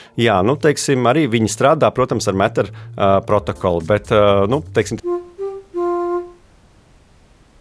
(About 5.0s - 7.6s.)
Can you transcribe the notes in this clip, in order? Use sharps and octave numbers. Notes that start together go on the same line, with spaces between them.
F4
G4
F4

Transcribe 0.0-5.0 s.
jā, nu, teiksim, arī viņi strādā, protams, ar metālu uh, protokolu, bet uh, nu, teiksim,